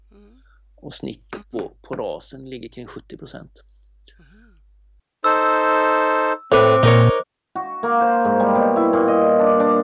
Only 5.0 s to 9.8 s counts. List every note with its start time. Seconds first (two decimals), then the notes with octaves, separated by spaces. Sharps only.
5.24 D#4 A4 C5 E6
6.52 A2 C4 B4 C5 D6
6.83 A#2 D#4 A#4 C#5
7.55 F#4
7.83 A#3
8.01 C5
8.25 G#2
8.40 G3
8.55 B2
8.76 E4
8.93 A#2
9.08 D#5
9.39 D4
9.60 D4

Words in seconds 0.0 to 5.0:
Mm. Och snittet på, på rasen ligger kring 70 procent. Mm.